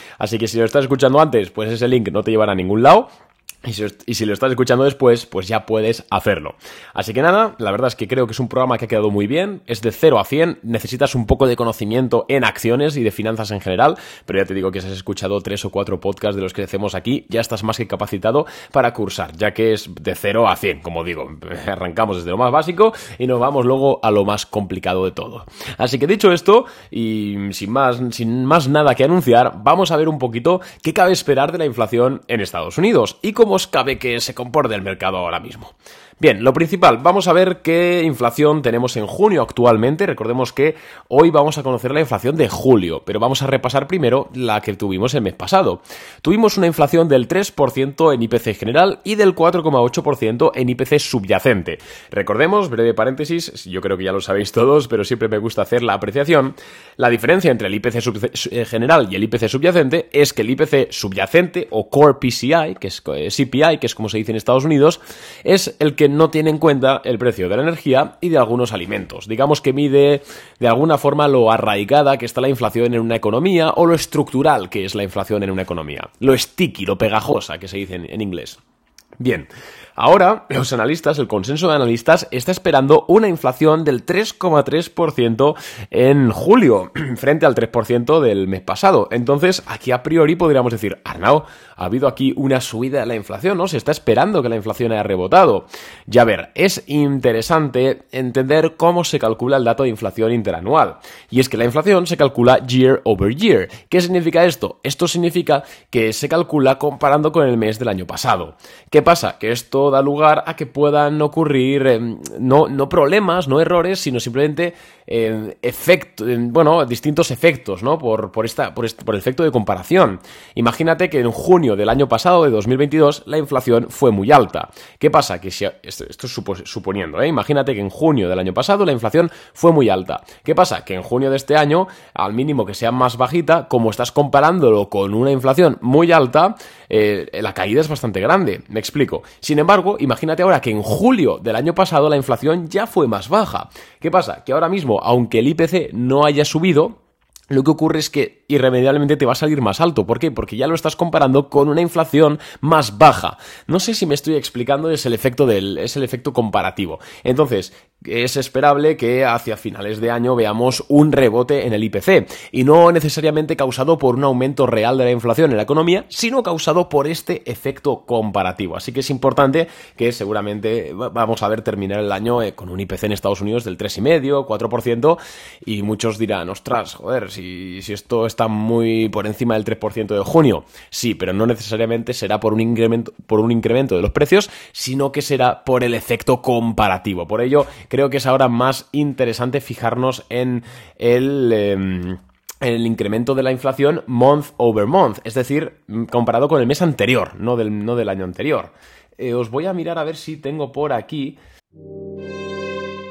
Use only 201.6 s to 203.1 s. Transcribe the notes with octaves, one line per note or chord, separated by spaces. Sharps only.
F#2 D#3 G3
C5